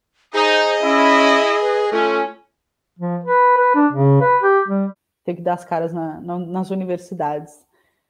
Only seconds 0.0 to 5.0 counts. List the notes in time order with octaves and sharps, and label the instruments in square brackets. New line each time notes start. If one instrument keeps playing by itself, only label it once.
[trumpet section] D#4 [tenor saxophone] G#4 [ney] C5 [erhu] D#5
[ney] C#4 [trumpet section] E4
[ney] B4
[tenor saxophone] A3 [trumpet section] C#4 [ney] F4
[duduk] F3
B4
B4
D4
C#3
B4
G4
G3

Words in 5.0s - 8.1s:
ter que dar as caras na, na, nas universidades